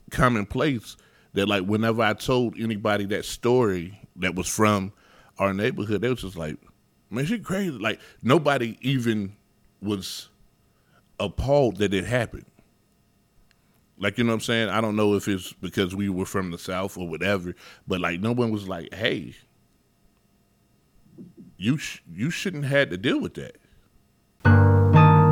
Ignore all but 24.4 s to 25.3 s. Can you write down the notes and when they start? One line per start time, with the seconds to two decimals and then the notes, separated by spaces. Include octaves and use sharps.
24.45 G1 G2 A#3 F#6
24.93 D#3 A#3 A5 D#6